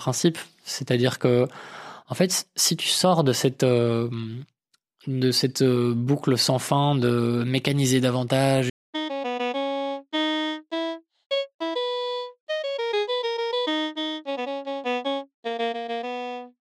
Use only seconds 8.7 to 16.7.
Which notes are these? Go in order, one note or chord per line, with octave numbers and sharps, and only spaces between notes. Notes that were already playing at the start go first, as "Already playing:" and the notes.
D#4
C#4
B3
B3
C#4
D#4
E4
C#5
E4
B4
D#5
C#5
A#4
G#4
B4
A#4
A#4
B4
D#4
D#4
C#4
B3
C#4
C#4
B3
C#4
A#3
A#3
A#3
A#3
B3